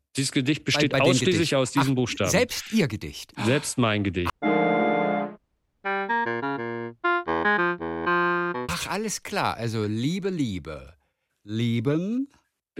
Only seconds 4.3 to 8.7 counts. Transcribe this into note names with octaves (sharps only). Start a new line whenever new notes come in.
D3 F3 G#3 A3 D#4 A#4 F5
G3
A#3
A#2
C#3
A#2
F4
E2
G#3
F3
E2
F3
B2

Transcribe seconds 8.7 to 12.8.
Ach, alles klar. Also Liebe, Liebe. Lieben.